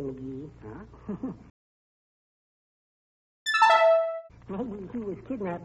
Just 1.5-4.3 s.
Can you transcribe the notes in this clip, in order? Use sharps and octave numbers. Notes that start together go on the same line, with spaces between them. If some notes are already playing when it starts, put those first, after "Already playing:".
A6
E6
A5
E5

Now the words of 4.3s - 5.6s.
Maybe he was kidnapped